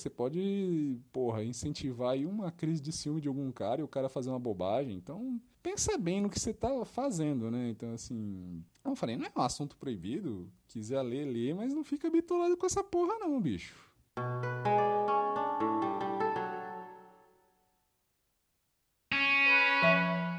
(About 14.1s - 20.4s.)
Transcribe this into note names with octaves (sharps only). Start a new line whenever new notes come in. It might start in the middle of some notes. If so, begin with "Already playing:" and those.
B2
B4
G#3
D5
C#4
D4
A2
G3
G3
A4
F#3
C#4
B4
F3 E5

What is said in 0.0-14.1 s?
Você pode, porra, incentivar aí uma crise de ciúme de algum cara e o cara fazer uma bobagem. Então, pensa bem no que você tá fazendo, né? Então, assim, eu falei, não é um assunto proibido. Quiser ler, lê, mas não fica bitolado com essa porra não, bicho.